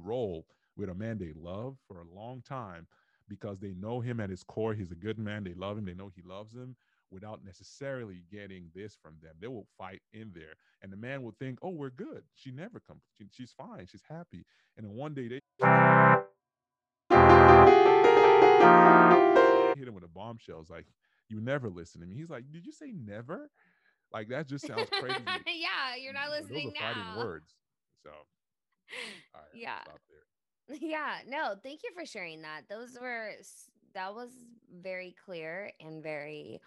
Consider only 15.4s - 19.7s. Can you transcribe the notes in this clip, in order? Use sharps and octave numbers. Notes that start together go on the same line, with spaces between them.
C3 E3 G3 C4
E2 B2 G#3 C4 F4 G4
F4 G4
F4 G4
F#4 G#4
G4 A4
G#4 A#4
G#4
G4 A4
F#4 G#4
F3 A#3 D#4 F4 G4
E4 F#4
F4 G4
A#4 C5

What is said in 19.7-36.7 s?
hit him with a bombshell. It's like, you never listen to me. He's like, did you say never? Like that just sounds crazy. yeah, you're not listening Those are now. Fighting words. So, yeah. Yeah, no, thank you for sharing that. Those were that was very clear and very